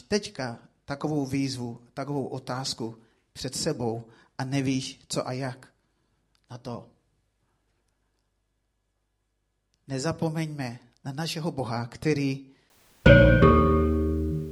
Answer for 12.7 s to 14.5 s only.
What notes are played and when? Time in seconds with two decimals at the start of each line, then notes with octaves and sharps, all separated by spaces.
13.06 A#1 D3 D#3 C5 C#5
13.42 D#2 G4 A4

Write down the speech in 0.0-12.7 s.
teďka takovou výzvu, takovou otázku před sebou a nevíš, co a jak na to. Nezapomeňme na našeho Boha, který